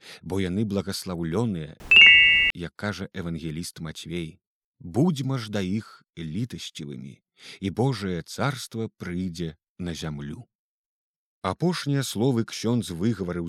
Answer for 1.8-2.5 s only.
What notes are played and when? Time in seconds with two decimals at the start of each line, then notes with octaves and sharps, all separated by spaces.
1.91 E7
1.96 F7
2.01 C#7
2.06 B6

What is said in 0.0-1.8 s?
бо яны благаслаўлёныя,